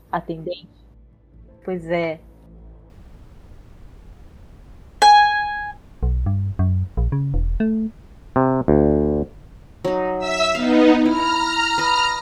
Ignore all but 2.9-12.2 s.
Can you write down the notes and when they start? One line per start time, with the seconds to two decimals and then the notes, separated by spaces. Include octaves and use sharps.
5.02 G#5
6.03 B1
6.26 G2
6.59 F#2
6.97 A#1
7.12 C#3
7.34 E1
7.60 A3
8.36 C3
8.68 D2
9.85 F#3 D#4
10.19 E5 E6 B6
10.55 B3 D#4 F5
11.05 E4 A#5 F6
11.78 B4 D#5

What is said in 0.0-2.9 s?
Atendente. Pois é.